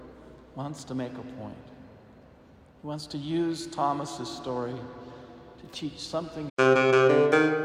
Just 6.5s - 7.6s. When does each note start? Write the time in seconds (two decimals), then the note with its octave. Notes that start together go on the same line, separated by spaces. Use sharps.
6.58 C3
6.76 C3
6.92 C3
7.09 D3
7.32 D#3